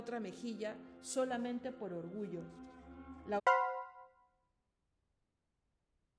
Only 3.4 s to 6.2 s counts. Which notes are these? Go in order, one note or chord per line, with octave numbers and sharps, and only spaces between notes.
C5 F#5 B5 C6 F6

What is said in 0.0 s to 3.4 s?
otra mejilla solamente por orgullo. La